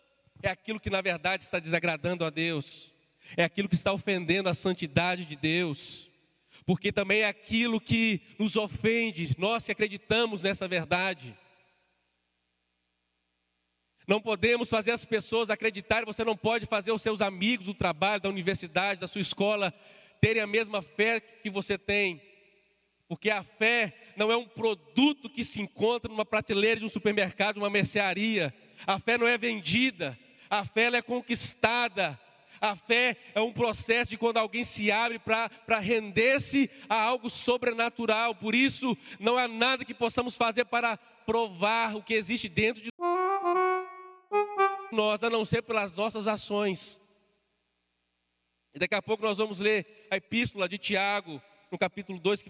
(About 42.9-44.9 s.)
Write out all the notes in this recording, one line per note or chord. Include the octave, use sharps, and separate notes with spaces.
F4
F#4
G4
F4
F#4
G#4
G4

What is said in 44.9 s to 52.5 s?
nós, a não ser pelas nossas ações. E daqui a pouco nós vamos ler a epístola de Tiago, no capítulo 2, que